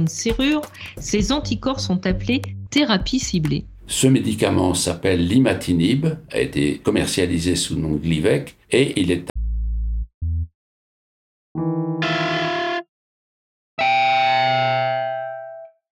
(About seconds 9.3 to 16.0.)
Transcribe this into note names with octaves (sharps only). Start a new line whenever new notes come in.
A1
E2
D#3 E3
F4 E5
E5 G5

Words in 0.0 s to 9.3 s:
une serrure, ces anticorps sont appelés thérapies ciblées. Ce médicament s'appelle l'imatinib, a été commercialisé sous le nom de Glivec et il est